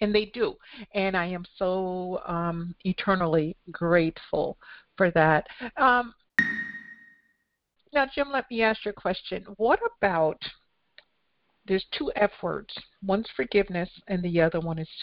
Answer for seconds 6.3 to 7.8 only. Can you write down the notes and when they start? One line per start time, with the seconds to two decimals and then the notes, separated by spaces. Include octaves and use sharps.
6.39 A#6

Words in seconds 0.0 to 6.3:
and they do. And I am so um, eternally grateful for that. Um,